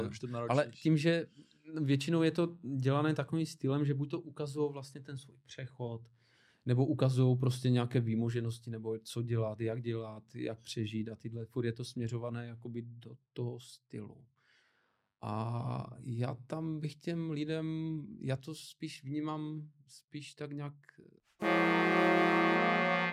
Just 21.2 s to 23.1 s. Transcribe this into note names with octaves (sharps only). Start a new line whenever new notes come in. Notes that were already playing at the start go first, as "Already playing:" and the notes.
F3 F#3 G#3 A#3 E4 F#4